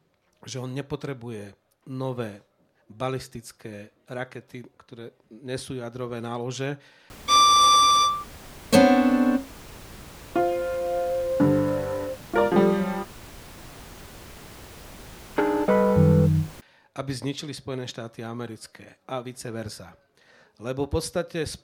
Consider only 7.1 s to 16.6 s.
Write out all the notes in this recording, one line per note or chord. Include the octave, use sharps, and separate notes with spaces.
D6
B3 C4 D4 A4 C5 C#5
F4 C5
G2 D3
G#3 F4 A#4 D5
F3 G3 A4
F#3
D4 D#4 G#4
G3 A4 B4 D#5 B5
F#2 D#3